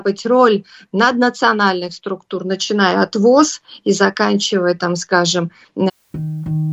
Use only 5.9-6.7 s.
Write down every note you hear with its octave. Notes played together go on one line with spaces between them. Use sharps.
D#3
D#3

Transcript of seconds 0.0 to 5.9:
быть роль наднациональных структур, начиная от ВОЗ и заканчивая, там, скажем,